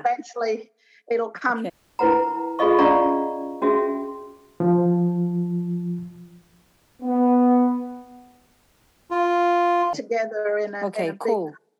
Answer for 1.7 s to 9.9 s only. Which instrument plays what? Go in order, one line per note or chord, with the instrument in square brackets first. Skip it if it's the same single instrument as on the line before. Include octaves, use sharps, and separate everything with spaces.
[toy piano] E4 A#4 B4 F#5 A#5
F4 G#4 A4 D#5 F5 C#6
C#4 D5 F5 F#5 A#5 C#6
C#4 F#4 G#4 E5
[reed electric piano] F3
[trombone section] B3
[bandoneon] F4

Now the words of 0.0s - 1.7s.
eventually it'll come okay.